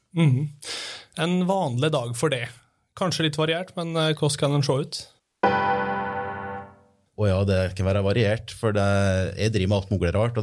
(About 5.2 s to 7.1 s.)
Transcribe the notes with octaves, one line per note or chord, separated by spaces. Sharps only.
F1 G2 B4 G5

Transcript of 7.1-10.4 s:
Å ja, det kan være variert, for det, jeg driver med alt mulig rart, og